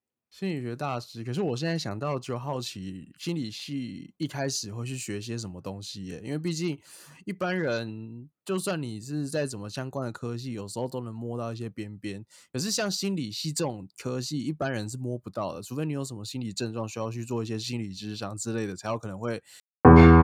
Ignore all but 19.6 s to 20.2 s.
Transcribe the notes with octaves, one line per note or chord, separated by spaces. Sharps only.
E2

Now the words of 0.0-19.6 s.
心理学大师，可是我现在想到就好奇，心理系一开始会去学些什么东西耶？因为毕竟一般人，就算你是在怎么相关的科系，有时候都能摸到一些边边。可是像心理系这种科系，一般人是摸不到的，除非你有什么心理症状需要去做一些心理智商之类的，才有可能会